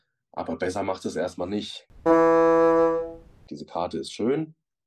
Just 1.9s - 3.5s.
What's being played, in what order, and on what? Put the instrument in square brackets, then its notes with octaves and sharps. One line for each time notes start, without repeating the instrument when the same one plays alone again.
[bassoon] E3